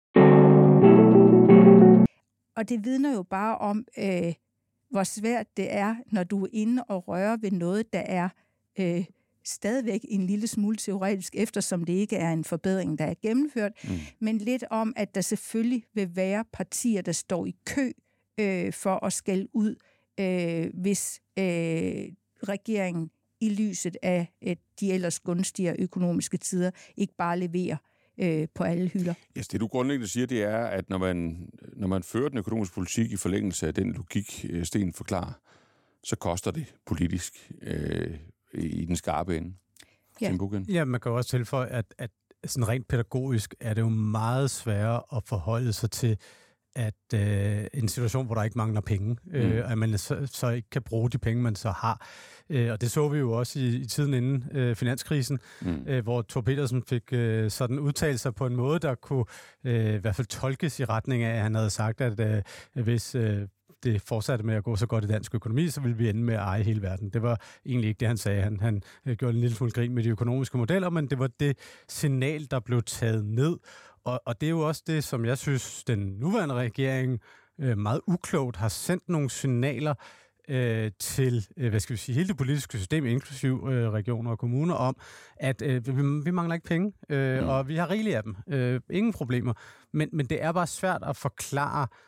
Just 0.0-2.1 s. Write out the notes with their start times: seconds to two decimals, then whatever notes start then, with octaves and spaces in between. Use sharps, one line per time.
0.16 D3 G3 C4 F#4 A4
0.82 B2 F#3 A3 E4 G4
0.99 A4
1.15 G4
1.33 F#4
1.49 B2 F#3 A3 G4
1.66 G4
1.81 F#4